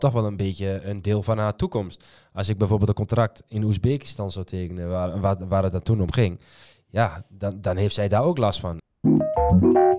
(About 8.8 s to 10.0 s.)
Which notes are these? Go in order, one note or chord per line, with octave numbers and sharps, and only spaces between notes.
D#3 A3 C4 D#4 F4
D#5
C#2 B4 F5 A5
F#2 F3 F#3
B3 E4 F#4
F#4 D#5 F5 G5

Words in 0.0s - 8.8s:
toch wel een beetje een deel van haar toekomst. Als ik bijvoorbeeld een contract in Oezbekistan zou tekenen, waar, waar, waar het dan toen om ging, ja, dan, dan heeft zij daar ook last van.